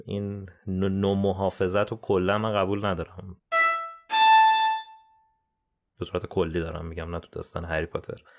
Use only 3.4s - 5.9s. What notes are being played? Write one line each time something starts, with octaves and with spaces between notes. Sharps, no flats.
E5
A5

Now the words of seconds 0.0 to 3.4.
این نوع محافظت رو کلا من قبول ندارم.